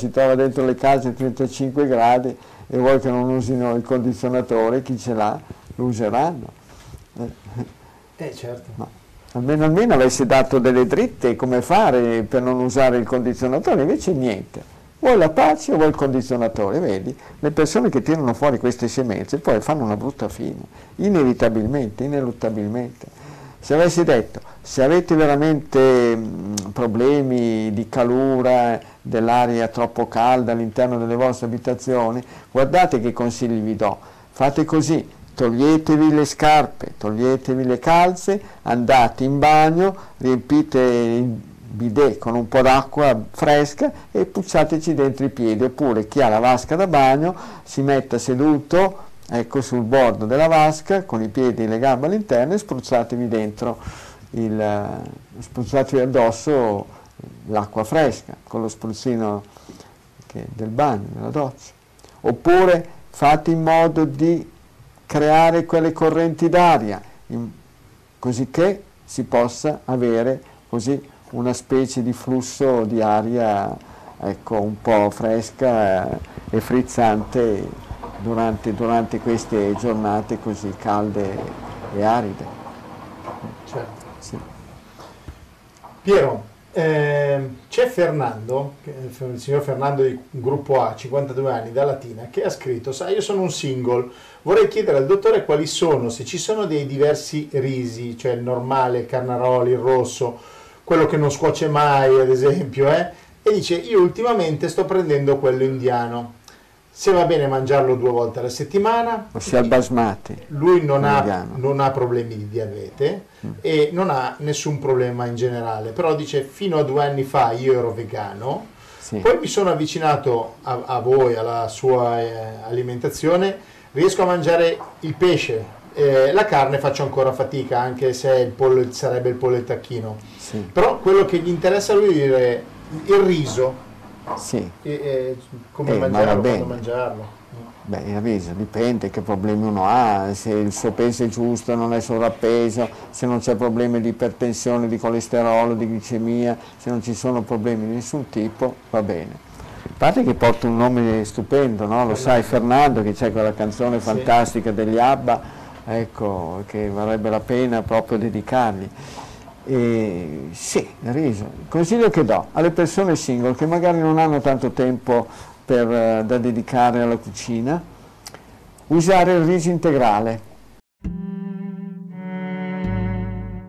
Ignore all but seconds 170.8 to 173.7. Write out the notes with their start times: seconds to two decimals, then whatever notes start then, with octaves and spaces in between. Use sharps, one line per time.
171.04 F3 G3
172.12 D3 F#3
172.84 G#1